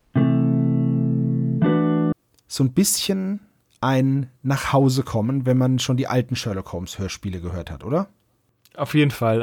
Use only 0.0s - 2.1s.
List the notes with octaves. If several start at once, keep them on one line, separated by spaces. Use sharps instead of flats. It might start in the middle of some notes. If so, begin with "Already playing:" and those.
C3 E3 A3
E3 A3 D4 F#4 B4